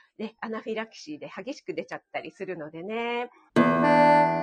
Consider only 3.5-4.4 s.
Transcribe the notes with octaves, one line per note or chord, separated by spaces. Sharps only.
E2
D4